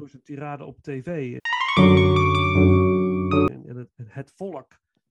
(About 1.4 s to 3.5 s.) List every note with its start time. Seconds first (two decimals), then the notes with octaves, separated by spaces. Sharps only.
1.45 A#5
1.53 B5
1.61 C6
1.68 C#6
1.77 F#2 D3 F#3 D6
1.97 C#6
2.16 D6
2.35 D6
2.55 F#2 D3 F#3
3.31 D3 F#3 D#6